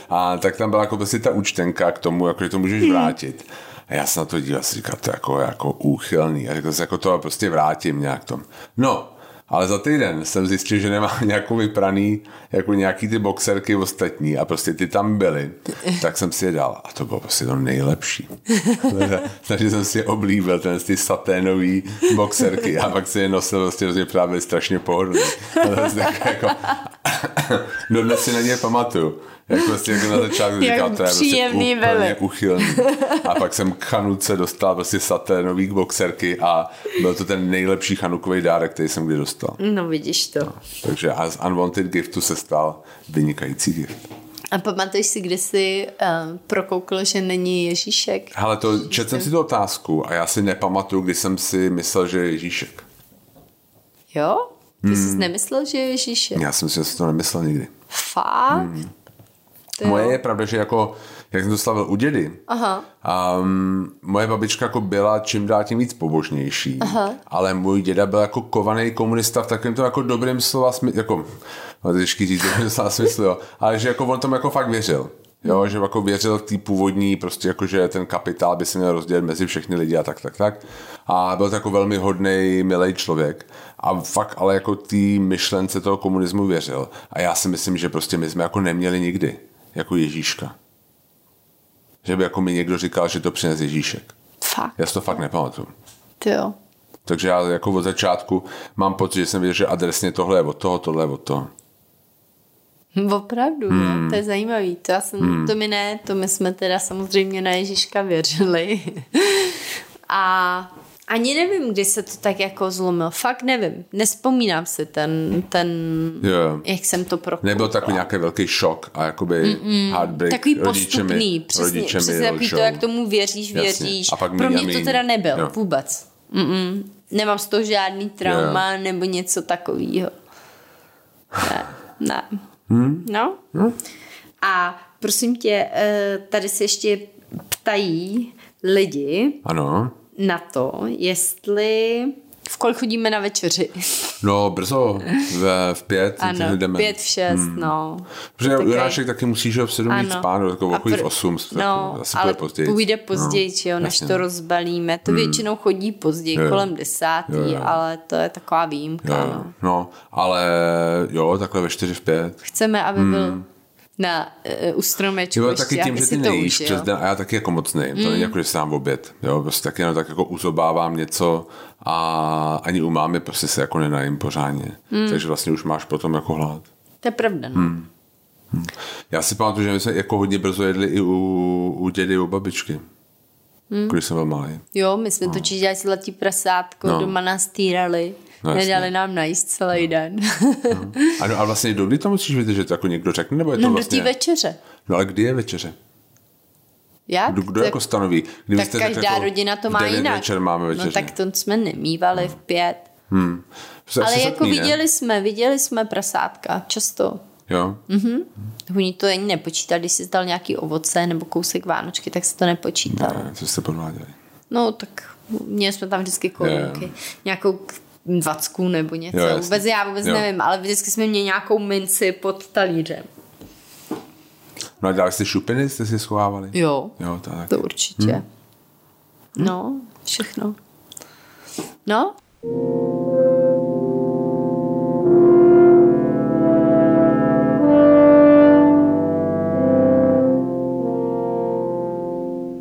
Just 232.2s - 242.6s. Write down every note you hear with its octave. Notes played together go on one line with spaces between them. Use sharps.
E2 C3 F3 A#4
C5
G4
D2 C3 E3 F4
E4
G1 G2 E3 D4
C4
C2 C3 F3
A#3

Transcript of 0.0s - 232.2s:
A tak tam byla jako prostě ta účtenka k tomu, jako, že to můžeš vrátit. A já jsem na to díval, si říkal, to jako, jako úchylný. A řekl jsem, jako to prostě vrátím nějak tom. No, ale za týden jsem zjistil, že nemá nějakou vypraný, jako nějaký ty boxerky ostatní a prostě ty tam byly, tak jsem si je dal a to bylo prostě to nejlepší. Takže jsem si je oblíbil, ten ty saténový boxerky a pak si je nosil prostě hrozně právě strašně pohodlný. Prostě jako, dodnes si na ně pamatuju. Jak prostě jako na začátku Jak říkal, to je prostě příjemný úplně byly. uchylný. A pak jsem k Chanuce dostal prostě saténový boxerky a byl to ten nejlepší chanukový dárek, který jsem kdy dostal. No vidíš to. Takže a z Unwanted Giftu se stal vynikající gift. A pamatuješ si, kdy jsi uh, prokoukl, že není Ježíšek? Ale to, četl jsem si tu otázku a já si nepamatuju, kdy jsem si myslel, že je Ježíšek. Jo? Ty Hmm. jsi nemyslel, že je Ježíšek? Já jsem si že si to nemyslel nikdy. Fakt? Hmm. Jo. Moje je pravda, že jako, jak jsem to slavil u dědy, Aha. Um, moje babička jako byla čím dál tím víc pobožnější, Aha. ale můj děda byl jako kovaný komunista v takovém to jako dobrém slova smyslu, jako, no, těžký říct dobrým slova smyslu, jo, ale že jako on tomu jako fakt věřil. Jo, že jako věřil v té původní, prostě jako, že ten kapitál by se měl rozdělit mezi všechny lidi a tak, tak, tak. A byl to jako velmi hodný, milý člověk. A fakt ale jako té myšlence toho komunismu věřil. A já si myslím, že prostě my jsme jako neměli nikdy, jako Ježíška. Že by jako mi někdo říkal, že to přines Ježíšek. Fakt? Já si to fakt nepamatuju. Ty jo. Takže já jako od začátku mám pocit, že jsem věděl, že adresně tohle je od toho, tohle je od toho. Opravdu, hmm. to je zajímavý. To, já jsem, hmm. to my ne, to my jsme teda samozřejmě na Ježíška věřili. a, Ani nevím, kdy se to tak jako zlomil. Fakt nevím. Nespomínám si ten, ten Jo. jak jsem to prokoukla. Nebyl takový nějaký velký šok a jakoby heartbreak. Takový rodiče mi- postupný, přesně, rodiče mi přesně takový to, jak tomu věříš, Jasně. věříš. A pak Pro mě to teda nebyl, Jo. vůbec. Mm-mm. Nemám z toho žádný trauma nebo něco takového. Ne, ne. Hmm? No. A prosím tě, eh, tady se ještě ptají lidi Ano. Na to, jestli v kolik chodíme na večeři. No, brzo, v, v pět Ano, jdeme. pět, v šest, no. Protože Taky- Jurášek taky musí, že v sedm jít spát, no, jako v pr- osm, no, asi ale půjde později. půjde později, no, že jo, než jasně. to rozbalíme. To většinou chodí později, Jo, kolem desátý, Jo, jo. ale to je taková výjimka. Jo, No. jo. no, ale jo, takhle ve čtyři, v pět. Chceme, aby byl na uh, u stromečku Hmm. Jo, ještě, taky tím, že si ty to nejíš užil. přes den a já taky jako moc nejím. To není jako, že sám v oběd. Jo, prostě taky jenom tak jako uzobávám něco a ani u mámy prostě se jako nenajím pořádně. Hmm. Takže vlastně už máš potom jako hlad. To je pravda, no. Hmm. Já si pamatuju, že my jsme jako hodně brzo jedli i u, u dědy, u babičky. Hmm. Když jsem byl malý. Jo, my jsme totiž dělali zlatý prasátko, No. doma nás týrali. No. Nedali nám najíst celý den. Ano, a vlastně do kdy to musíš vydržet, jako někdo řekne, nebo je to no do vlastně... té večeře. No ale kdy je večeře? Jak? Kdo, kdo Tak- jako stanoví? Kdyby tak každá jako rodina to má jinak. večer máme večeři. No tak to jsme nemývali v pět. Hmm. Ale asi jako setný, ne? viděli jsme, viděli jsme prasátka, často. Jo? Mhm. Oni to ani nepočítali, když si zdal nějaký ovoce nebo kousek vánočky, tak se to nepočítalo. Ne, co jste podváděli? No tak měli jsme tam vždycky korunky. Jo. Nějakou dvacku nebo něco. Jo, vůbec já vůbec Jo. nevím, ale vždycky jsme měli nějakou minci pod talířem. No a dělali jste šupiny, jste si schovávali? Jo, Jo, tak. to určitě. Hmm. No, všechno. No,